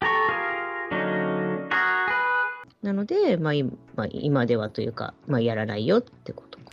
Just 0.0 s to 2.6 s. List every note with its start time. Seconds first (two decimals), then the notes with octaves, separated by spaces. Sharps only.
0.02 G4 A4 A#5 C#6
0.29 F4 G4 G#4 A#4 F5
0.91 D3 F#3 A#3 C#4 D#4
1.71 F#4 G#4 A#4
2.08 G#4 B4